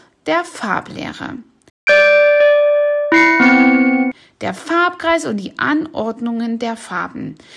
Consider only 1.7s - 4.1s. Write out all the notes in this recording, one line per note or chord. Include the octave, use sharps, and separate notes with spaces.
D5 G6 D7
D5
E4 C7 C#7
B3 C4 C#7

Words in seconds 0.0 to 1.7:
der Farblehre